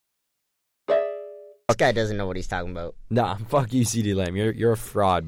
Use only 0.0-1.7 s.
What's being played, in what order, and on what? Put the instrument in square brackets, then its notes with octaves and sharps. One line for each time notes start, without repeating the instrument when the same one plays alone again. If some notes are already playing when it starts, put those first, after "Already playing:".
[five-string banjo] G#4 D5 E5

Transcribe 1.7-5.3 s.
fuck. guy doesn't know what he's talking about. Nah, fuck you, CeeDee Lamb. You're you're a fraud,